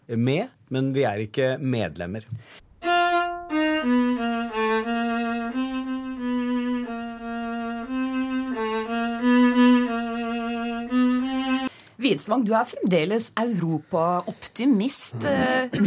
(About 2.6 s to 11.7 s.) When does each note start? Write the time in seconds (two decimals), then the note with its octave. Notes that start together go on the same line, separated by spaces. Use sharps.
2.83 F4
3.51 D#4
3.84 B3
4.18 A#3
4.51 A3
4.84 A#3
5.52 C4
5.85 C4
6.19 B3
6.86 A#3
7.19 A#3
7.86 C4
8.53 A3
8.87 A#3
9.21 B3
9.54 B3
9.88 A#3
10.88 B3
11.21 C4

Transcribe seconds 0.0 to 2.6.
med, men vi er ikke medlemmer.